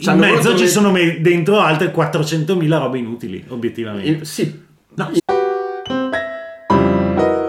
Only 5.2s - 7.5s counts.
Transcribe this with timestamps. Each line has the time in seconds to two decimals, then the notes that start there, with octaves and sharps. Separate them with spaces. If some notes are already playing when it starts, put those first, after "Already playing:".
5.29 F#4 G4 B4
5.86 C4 F#7
6.12 E5 G#6 A#6
6.70 F2 C#3 G3 E4 B5
7.17 E4 F#4 A#4 B4 D#5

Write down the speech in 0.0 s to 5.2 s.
C'hanno mezzo ci met- sono dentro altre 400.000 robe inutili, obiettivamente. Il- sì. No, sì.